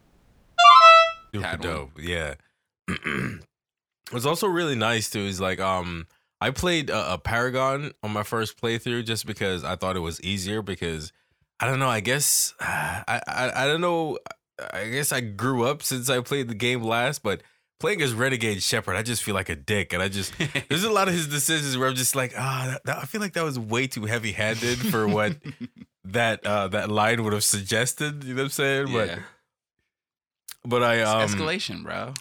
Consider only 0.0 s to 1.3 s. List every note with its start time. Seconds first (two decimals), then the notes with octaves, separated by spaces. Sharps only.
0.59 F5
0.64 D6
0.70 C6
0.75 E6
0.80 E5